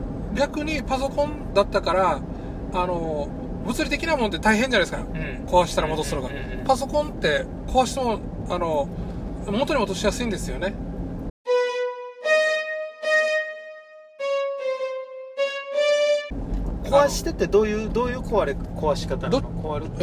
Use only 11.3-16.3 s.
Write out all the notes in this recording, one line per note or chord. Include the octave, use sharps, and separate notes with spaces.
B4
D#5
D#5
C#5
C5
C#5
D5